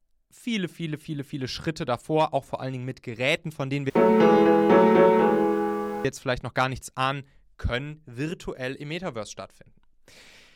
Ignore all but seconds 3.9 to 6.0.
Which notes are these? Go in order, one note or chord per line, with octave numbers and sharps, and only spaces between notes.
F#3 A3
E3 G#3
E3 G#3
F#3 A3
F#3 A3
E3 G#3